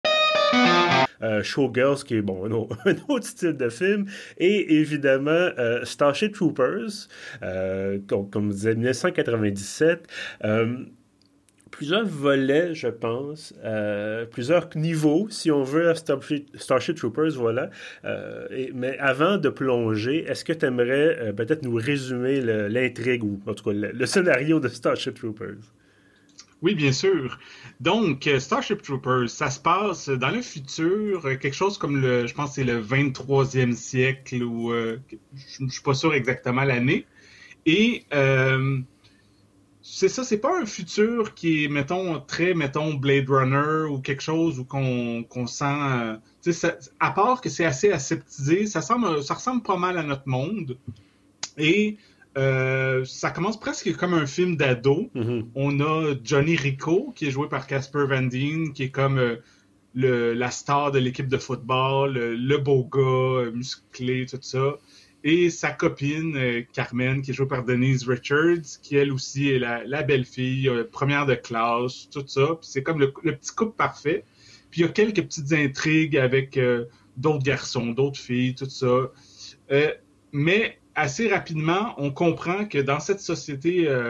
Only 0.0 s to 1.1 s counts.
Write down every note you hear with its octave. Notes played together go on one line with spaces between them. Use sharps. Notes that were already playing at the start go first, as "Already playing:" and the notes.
D#5
D5
B3
F3
C3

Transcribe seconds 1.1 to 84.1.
euh, Showgirls, qui est bon, un autre, un autre, style de film, et évidemment Starship Troopers, comme, comme je disais, 1997 plusieurs volets, je pense, euh, plusieurs niveaux, si on veut, à Starship, Troopers, voilà. Euh, mais avant de plonger, est-ce que tu aimerais euh, peut-être nous résumer l'intrigue ou en tout cas le, scénario de Starship Troopers? Oui, bien sûr. Donc, Starship Troopers, ça se passe dans le futur, quelque chose comme le, je pense, c'est le 23e siècle ou je, ne suis pas sûr exactement l'année. Et c'est ça, c'est pas un futur qui est, mettons, très, mettons, Blade Runner ou quelque chose où qu'on sent... Euh, ça, à part que c'est assez aseptisé, ça, semble, ça ressemble pas mal à notre monde. Et euh, ça commence presque comme un film d'ado. Mm-hmm. On a Johnny Rico, qui est joué par Casper Van Dien, qui est comme euh, le, la star de l'équipe de football, le beau gars, musclé, tout ça et sa copine euh, Carmen, qui est jouée par Denise Richards, qui elle aussi est la, belle-fille, euh, première de classe, tout ça. c'est comme le, petit couple parfait. Puis il y a quelques petites intrigues avec euh, d'autres garçons, d'autres filles, tout ça. mais assez rapidement, on comprend que dans cette société